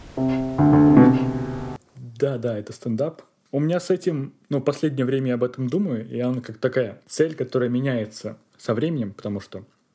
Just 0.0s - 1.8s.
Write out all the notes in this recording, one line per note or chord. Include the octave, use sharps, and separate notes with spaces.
C3
D2 D3
D2 D3
C3
B2
C3